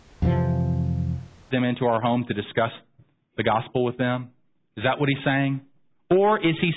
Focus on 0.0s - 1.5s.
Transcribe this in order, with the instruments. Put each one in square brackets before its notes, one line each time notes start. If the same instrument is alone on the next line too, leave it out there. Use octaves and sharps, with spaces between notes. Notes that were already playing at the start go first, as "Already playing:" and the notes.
[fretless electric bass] F2 C3 E3 F3